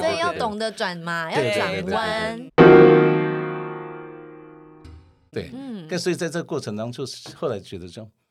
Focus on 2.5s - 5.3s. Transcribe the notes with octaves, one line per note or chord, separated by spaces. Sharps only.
D#3 F3 F#3 A#3 C4 F#4